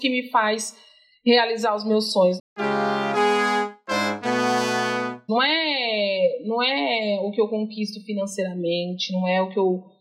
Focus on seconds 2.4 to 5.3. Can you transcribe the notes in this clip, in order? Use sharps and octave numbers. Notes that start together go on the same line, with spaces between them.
C#3 G#3 F4 G4
G#3 B3 G#4
G#2 G#3 D4 E4 C5
B2 A3 B3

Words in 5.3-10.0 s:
Não é, não é o que eu conquisto financeiramente, não é o que eu